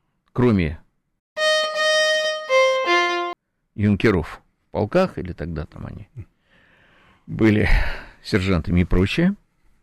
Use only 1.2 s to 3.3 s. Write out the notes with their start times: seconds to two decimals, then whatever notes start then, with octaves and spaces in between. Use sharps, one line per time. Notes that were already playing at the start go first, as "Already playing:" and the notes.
1.38 D#5
1.75 D#5
2.49 C5
2.86 F4